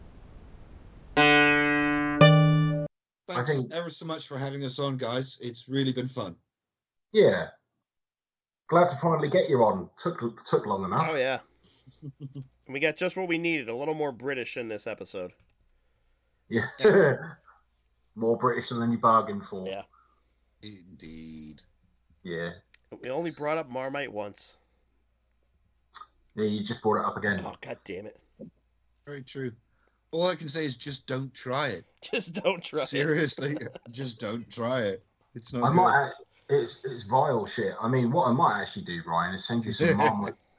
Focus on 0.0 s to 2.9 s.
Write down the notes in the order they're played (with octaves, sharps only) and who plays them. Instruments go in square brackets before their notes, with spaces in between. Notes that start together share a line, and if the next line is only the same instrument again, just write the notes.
[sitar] D3
[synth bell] D#3 [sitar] D5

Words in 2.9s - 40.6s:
Thanks think- ever so much for having us on, guys. It's really been fun. yeah. Glad to finally get you on. Took took long enough. Oh yeah. we got just what we needed. A little more British in this episode. Yeah. More British than you bargained for. Yeah. Indeed. Yeah. We only brought up Marmite once. Yeah, you just brought it up again. Oh god damn it! Very true. All I can say is just don't try it. Just don't try. it. Seriously, just don't try it. It's not I good. might. It's it's vile shit. I mean, what I might actually do, Ryan, is send you some marmite.